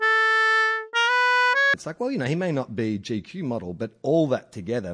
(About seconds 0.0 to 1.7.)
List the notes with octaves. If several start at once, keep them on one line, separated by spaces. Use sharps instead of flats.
A4
A#4
B4
C#5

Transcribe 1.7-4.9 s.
It's like, well, you know, he may not be GQ model, but all that together